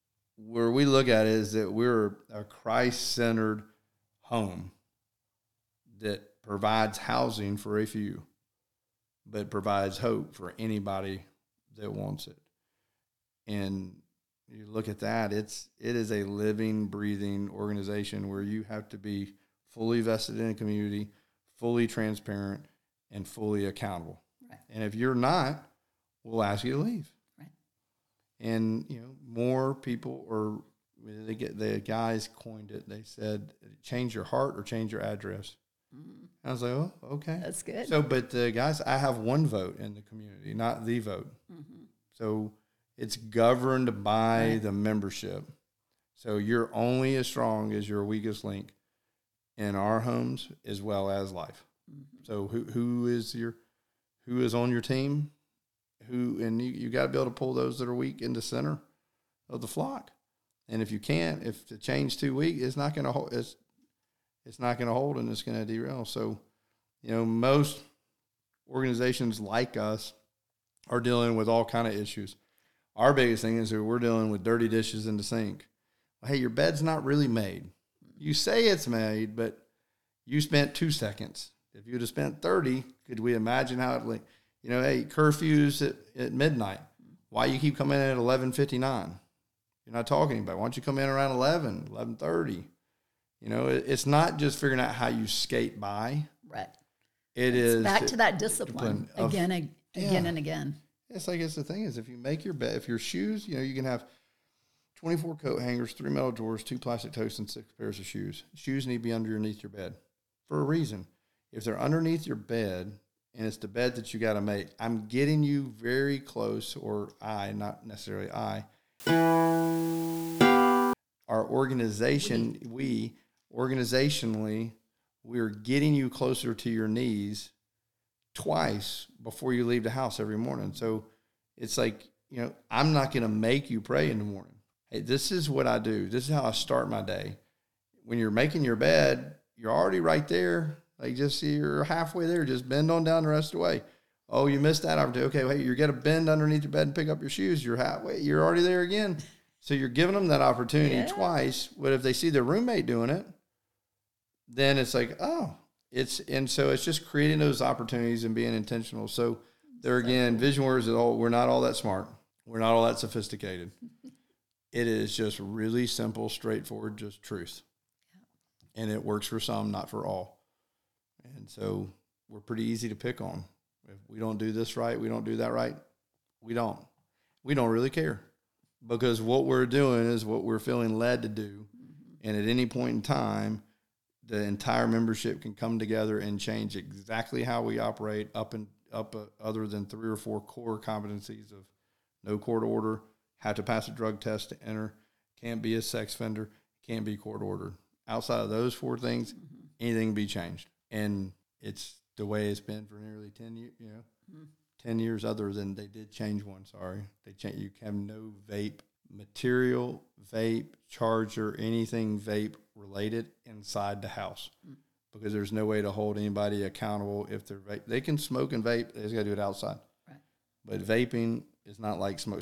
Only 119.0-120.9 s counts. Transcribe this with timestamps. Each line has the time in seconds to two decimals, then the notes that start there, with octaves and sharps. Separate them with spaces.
119.07 E3 B4
120.41 B3 G4 F5